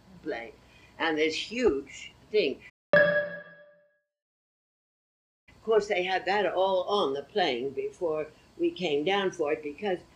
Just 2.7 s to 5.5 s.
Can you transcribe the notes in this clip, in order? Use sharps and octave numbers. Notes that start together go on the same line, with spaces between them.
D5 G#6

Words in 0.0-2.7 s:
plane, and this huge thing.